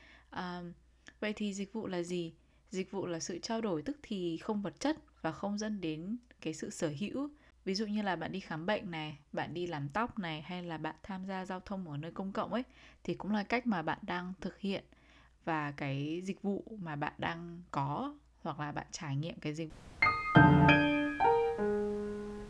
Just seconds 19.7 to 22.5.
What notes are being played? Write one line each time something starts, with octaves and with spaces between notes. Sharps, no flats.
D#6 C7
F1 B1 D3 A5 G6
D4 G#6 D7 D#7 G7
A#4 G5
G#3